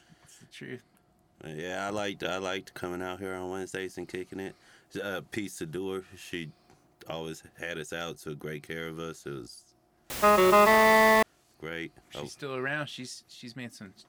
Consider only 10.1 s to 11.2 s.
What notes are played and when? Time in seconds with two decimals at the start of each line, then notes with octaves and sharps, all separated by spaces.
10.23 G#3
10.37 F#3
10.52 G#3
10.66 A3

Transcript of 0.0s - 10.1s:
it's the truth. Yeah, I liked I liked coming out here on Wednesdays and kicking it. Uh, peace to do her. She always had us out, took great care of us. It was